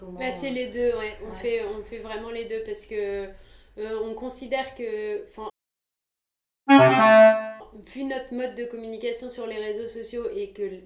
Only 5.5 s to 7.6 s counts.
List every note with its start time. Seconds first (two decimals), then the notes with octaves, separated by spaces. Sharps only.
6.69 C#4
6.79 C3
6.88 C4
6.98 A3